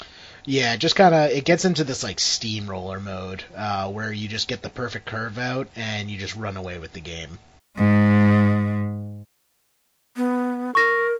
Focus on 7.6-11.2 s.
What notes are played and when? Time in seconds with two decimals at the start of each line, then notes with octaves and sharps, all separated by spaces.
7.77 G#2 G#3
10.17 B3
10.75 A#4 C#6 A#6